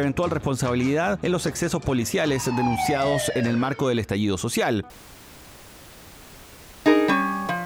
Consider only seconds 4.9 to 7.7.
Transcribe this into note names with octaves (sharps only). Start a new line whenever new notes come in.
D#4 G#4 A#4
G3 C#4
F3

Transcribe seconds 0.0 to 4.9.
eventual responsabilidad en los excesos policiales denunciados en el marco del estallido social.